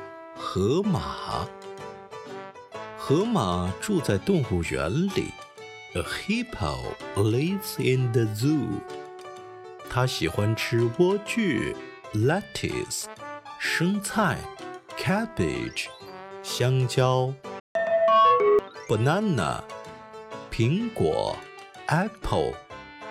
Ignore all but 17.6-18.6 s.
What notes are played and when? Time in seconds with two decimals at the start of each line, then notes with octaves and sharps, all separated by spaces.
17.75 E5
17.87 E5
18.08 C#6
18.25 B4
18.40 G#4